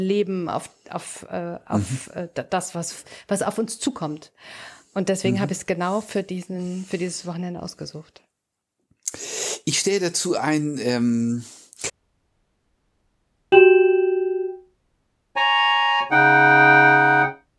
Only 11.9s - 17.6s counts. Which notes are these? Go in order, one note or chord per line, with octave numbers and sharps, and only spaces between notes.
F#4 G4 G5 G6 E7 F#7
C#5 G#5 A#5
C#3 D#4 F#5 G5